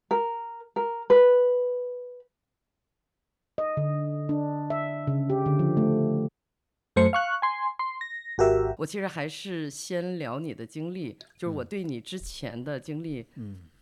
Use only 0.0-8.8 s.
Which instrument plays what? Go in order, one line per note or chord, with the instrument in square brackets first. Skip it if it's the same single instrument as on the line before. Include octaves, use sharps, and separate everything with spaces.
[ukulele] A#4
A#4
B4
[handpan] D#5
D3
D4
E5
C#3
G4
D3
F3
A3
[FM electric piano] F#2 A3 C5 C#7
F5 C#6 F#6
G#5 C6
C6
A#6
G#1 F#4 G4 A#4 E5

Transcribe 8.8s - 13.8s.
我其实还是先聊你的经历，就是我对你之前的经历，嗯，